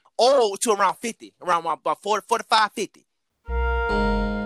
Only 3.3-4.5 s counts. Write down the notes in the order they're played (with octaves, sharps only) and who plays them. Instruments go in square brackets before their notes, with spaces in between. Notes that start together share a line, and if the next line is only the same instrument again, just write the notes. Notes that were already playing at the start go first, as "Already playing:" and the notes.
[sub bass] B1 [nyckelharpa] A#4 F5
[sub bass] F#1 [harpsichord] G#2